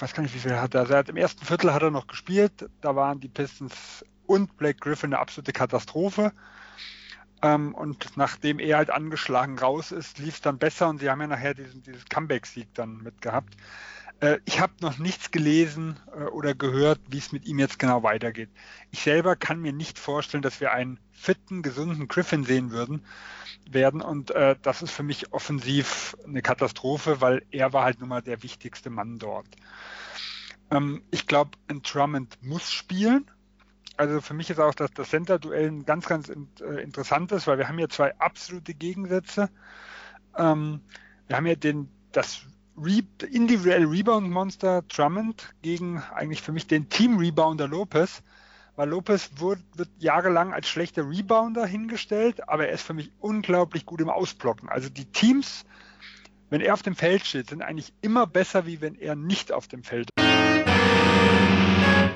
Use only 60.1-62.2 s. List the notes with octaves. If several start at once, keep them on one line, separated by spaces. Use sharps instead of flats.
F2 A2 D#4
F#2 G3 A#3 B3
G#4 C#5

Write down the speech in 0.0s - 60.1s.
weiß gar nicht, wie viel er hatte. Also er hat im ersten Viertel hat er noch gespielt. Da waren die Pistons und Blake Griffin eine absolute Katastrophe. Ähm, und nachdem er halt angeschlagen raus ist, lief es dann besser und sie haben ja nachher diesen, dieses Comeback-Sieg dann mitgehabt. Äh, ich habe noch nichts gelesen äh, oder gehört, wie es mit ihm jetzt genau weitergeht. Ich selber kann mir nicht vorstellen, dass wir einen fitten, gesunden Griffin sehen würden werden und äh, das ist für mich offensiv eine Katastrophe, weil er war halt nun mal der wichtigste Mann dort. Ähm, ich glaube, ein Drummond muss spielen, Also für mich ist auch das, das Center-Duell ein ganz, ganz äh, interessantes, weil wir haben hier zwei absolute Gegensätze. Ähm, wir haben hier den, das Re individuelle Rebound-Monster Drummond gegen eigentlich für mich den Team-Rebounder Lopez, weil Lopez wird, wird jahrelang als schlechter Rebounder hingestellt, aber er ist für mich unglaublich gut im Ausblocken. Also die Teams, wenn er auf dem Feld steht, sind eigentlich immer besser, wie wenn er nicht auf dem Feld